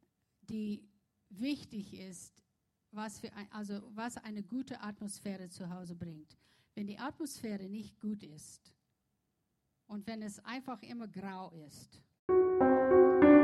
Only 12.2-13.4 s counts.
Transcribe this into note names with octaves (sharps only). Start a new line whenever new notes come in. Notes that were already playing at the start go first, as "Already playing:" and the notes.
F#4
C4
F#4
D4